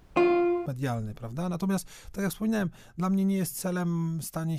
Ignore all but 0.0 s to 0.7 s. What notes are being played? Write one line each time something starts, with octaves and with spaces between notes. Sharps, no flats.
F4